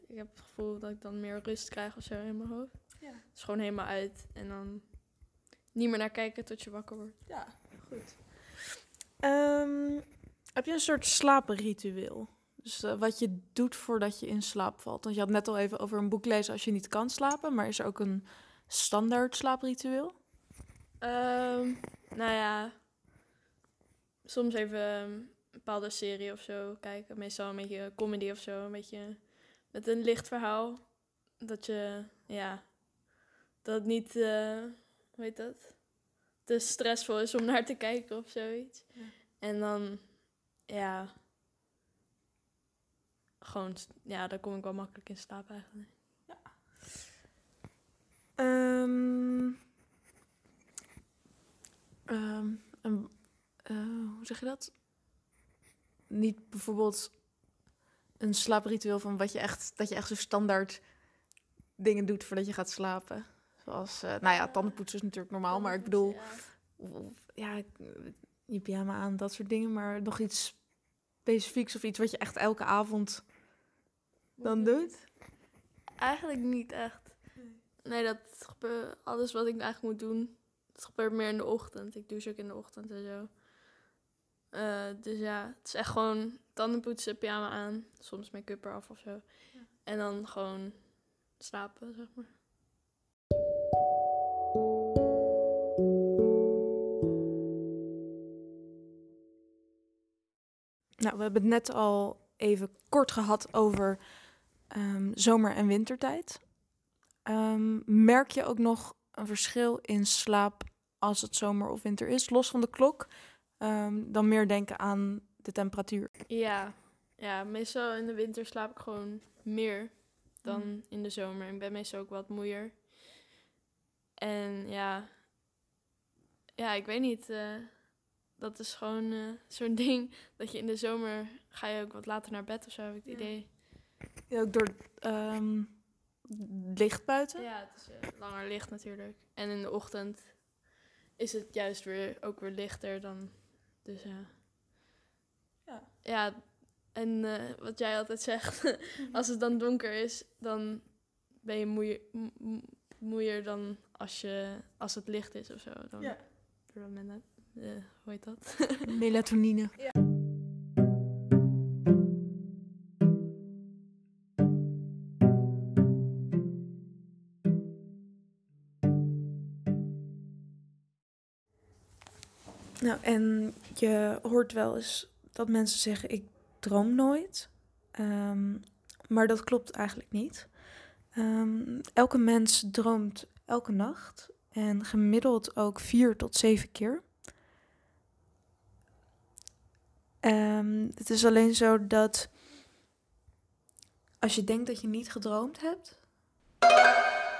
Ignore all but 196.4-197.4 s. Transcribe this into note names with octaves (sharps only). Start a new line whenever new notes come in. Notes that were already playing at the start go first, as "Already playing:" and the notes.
F5
D#5
F#5
G6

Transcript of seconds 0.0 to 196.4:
Ik heb het gevoel dat ik dan meer rust krijg of zo in mijn hoofd. Ja. Het is gewoon helemaal uit. En dan niet meer naar kijken tot je wakker wordt. Ja, goed. Ehm, heb je een soort slapenritueel? Dus eh, wat je doet voordat je in slaap valt. Want je had net al even over een boek lezen als je niet kan slapen. Maar is er ook een standaard slaapritueel? Ehm, nou ja, soms even een bepaalde serie of zo kijken. Meestal een beetje comedy of zo. Een beetje met een licht verhaal. Dat je, ja, dat het niet, eh hoe heet dat? Te stressvol is om naar te kijken of zoiets. Ja. En dan, ja, gewoon, ja, daar kom ik wel makkelijk in slaap eigenlijk. Ehm, ehm, een- eh, hoe zeg je dat? Niet bijvoorbeeld een slaapritueel van wat je echt, dat je echt zo standaard dingen doet voordat je gaat slapen. Zoals, eh, nou ja, tandenpoetsen is natuurlijk normaal, maar ik bedoel, Ja. of, of- ja, ik- je pyjama aan, dat soort dingen, maar nog iets specifieks of iets wat je echt elke avond dan doet? Eigenlijk niet echt. Nee, dat gebeurt, alles wat ik eigenlijk moet doen, dat gebeurt meer in de ochtend. Ik douche ook in de ochtend en zo. Eh, dus ja, het is echt gewoon tandenpoetsen, pyjama aan, soms make-up eraf of zo. En dan gewoon slapen, zeg maar. Nou, we hebben het net al even kort gehad over ehm, zomer- en wintertijd. Ehm, merk je ook nog een verschil in slaap als het zomer of winter is, los van de klok? Ehm, dan meer denken aan de temperatuur. Ja. ja, meestal in de winter slaap ik gewoon meer dan in de zomer. Ik ben meestal ook wat moeier. En ja, ja, ik weet niet. eh, dat is gewoon eh, zo'n ding dat je in de zomer ga je ook wat later naar bed of zo, heb ik het Ja. idee. Ja, ook door ehm, licht buiten. Ja, het is eh, langer licht natuurlijk. En in de ochtend is het juist weer ook weer lichter dan. Dus ja. Ja. Ja, en eh, wat jij altijd zegt, als het dan donker is, dan ben je moeier, moeier dan als, je, als het licht is of zo. Dan, Ja. eh, hoe heet dat? Melatonine. Nou, en je hoort wel eens dat mensen zeggen: Ik droom nooit. Ehm, maar dat klopt eigenlijk niet. Ehm, elke mens droomt elke nacht. En gemiddeld ook vier tot zeven keer. Ehm, het is alleen zo dat als je denkt dat je niet gedroomd hebt,